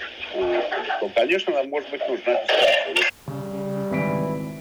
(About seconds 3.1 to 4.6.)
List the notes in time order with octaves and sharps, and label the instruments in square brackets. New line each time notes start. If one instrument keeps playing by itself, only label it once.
[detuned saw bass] C#3 [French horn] G3
[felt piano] G#1 B6 D7 [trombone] E3